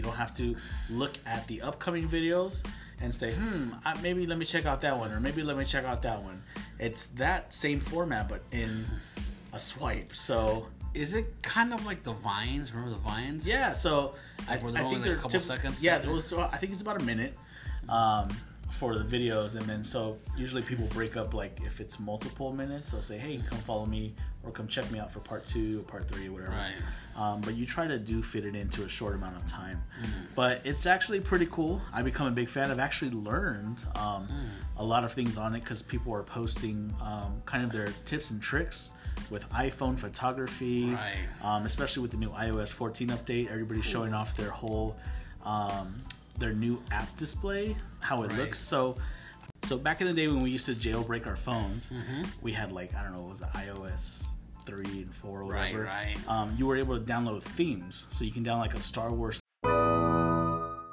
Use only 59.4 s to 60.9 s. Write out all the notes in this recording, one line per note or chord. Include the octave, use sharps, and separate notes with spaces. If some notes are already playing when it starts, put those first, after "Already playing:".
A1 E2 B4 D5 D#6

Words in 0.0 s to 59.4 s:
You don't have to look at the upcoming videos and say, hmm, I, maybe let me check out that one, or maybe let me check out that one. It's that same format, but in a swipe. So Is it kind of like the vines? Remember the vines? yeah, so I, where I only think like they're a couple typ- seconds? Yeah, well, so I think it's about a minute um, for the videos, and then so usually people break up like if it's multiple minutes, they'll say, "Hey, come follow me," or "Come check me out for part two or part three or whatever." Right. Um, but you try to do fit it into a short amount of time. Mm-hmm. But it's actually pretty cool. I become a big fan. I've actually learned um, Mm. a lot of things on it because people are posting um, kind of their tips and tricks with iPhone photography, Right. um, especially with the new iOS 14 update. Everybody's showing off their whole um, their new app display, how it Right. looks. So. So back in the day when we used to jailbreak our phones, Mm-hmm. we had like I don't know, it was the iOS three and four or whatever. right. Um, you were able to download themes, so you can download like a Star Wars